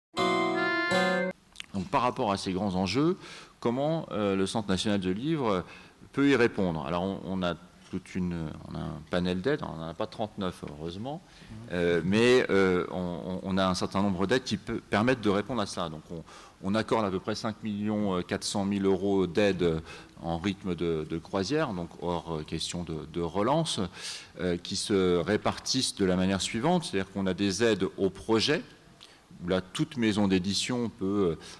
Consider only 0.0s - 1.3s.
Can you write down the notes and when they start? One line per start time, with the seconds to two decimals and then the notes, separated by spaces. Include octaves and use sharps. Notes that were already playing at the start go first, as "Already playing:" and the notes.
0.17 B2 F#3 A#3 E4 C6
0.56 F4
0.91 F#3 B3 C5 C#5 G5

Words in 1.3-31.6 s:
Donc par rapport à ces grands enjeux, comment euh, le Centre national de livre peut y répondre? Alors on, a toute une, un panel d'aides, on n'en a pas 39 heureusement, euh, mais euh, on, a un certain nombre d'aides qui permettent de répondre à ça. Donc on, accorde à peu près 5 400 000 euros d'aides en rythme de, croisière, donc hors question de, de relance, qui se répartissent de la manière suivante, c'est-à-dire qu'on a des aides au projet, où là toute maison d'édition peut